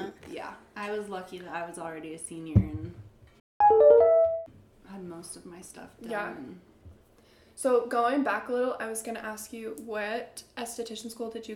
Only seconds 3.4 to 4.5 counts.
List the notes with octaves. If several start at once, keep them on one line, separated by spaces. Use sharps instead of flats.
G#5
A4
D5
A#4
E5